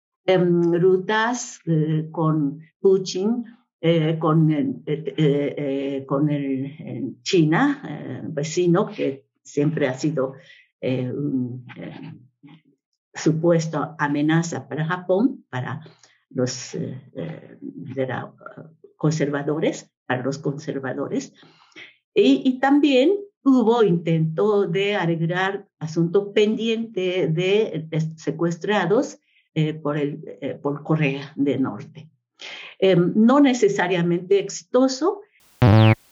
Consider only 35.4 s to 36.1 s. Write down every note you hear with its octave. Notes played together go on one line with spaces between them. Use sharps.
B2
G2
A2